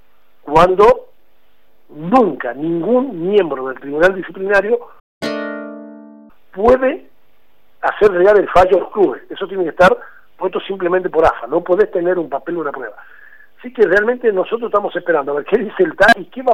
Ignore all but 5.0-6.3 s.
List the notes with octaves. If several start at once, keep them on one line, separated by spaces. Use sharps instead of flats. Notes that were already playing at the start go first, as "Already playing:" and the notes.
A3 D4 A#4 D#5